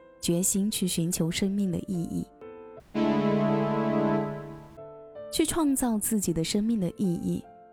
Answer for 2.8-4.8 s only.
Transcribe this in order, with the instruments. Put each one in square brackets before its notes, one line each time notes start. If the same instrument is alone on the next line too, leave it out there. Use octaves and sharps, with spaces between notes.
[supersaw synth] D3 G#3 A3 E4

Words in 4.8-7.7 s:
去创造自己的生命的意义，